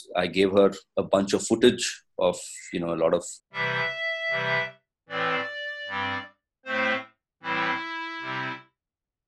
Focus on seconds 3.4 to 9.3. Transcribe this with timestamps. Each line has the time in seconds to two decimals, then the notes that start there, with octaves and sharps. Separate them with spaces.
3.53 C3 E3 G3 E5
4.30 C3 E3 G3
5.09 A2 E3 C4 D5
5.86 G2 G3 C4
6.65 A2 A3 C4 C5
7.43 A2 E3 G3 C4 E4
8.21 C3 G3 C4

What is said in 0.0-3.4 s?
i gave her a bunch of footage of you know a lot of